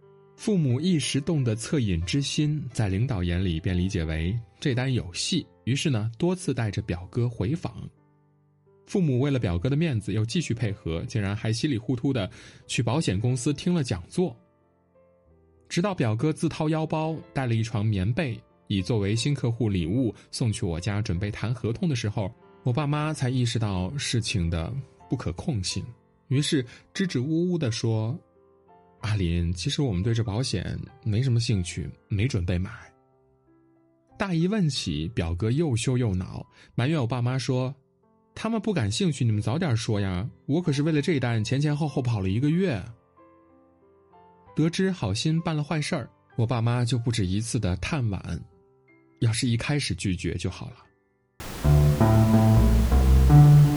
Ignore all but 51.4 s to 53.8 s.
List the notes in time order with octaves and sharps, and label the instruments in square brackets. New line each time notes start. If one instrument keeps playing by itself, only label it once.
[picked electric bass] D2
A2
A2
A#1
C2
D3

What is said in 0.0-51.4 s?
父母一时动的恻隐之心，在领导眼里便理解为这单有戏，于是呢多次带着表哥回访。父母为了表哥的面子，又继续配合，竟然还稀里糊涂的去保险公司听了讲座。直到表哥自掏腰包带了一床棉被，以作为新客户礼物送去我家准备谈合同的时候，我爸妈才意识到事情的不可控性。于是支支吾吾的说：“阿林，其实我们对这保险没什么兴趣，没准备买。”大姨问起，表哥又羞又恼，埋怨我爸妈说：“他们不感兴趣，你们早点说呀！我可是为了这一单前前后后跑了一个月。”得知好心办了坏事儿，我爸妈就不止一次的叹惋：“要是一开始拒绝就好了。”